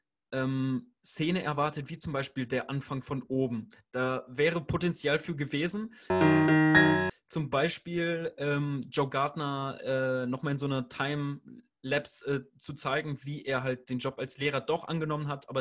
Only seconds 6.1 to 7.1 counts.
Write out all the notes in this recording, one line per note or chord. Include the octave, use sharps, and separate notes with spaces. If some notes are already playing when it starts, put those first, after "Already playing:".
Already playing: F#2
D#3
D#3
F#2 G#6 A#6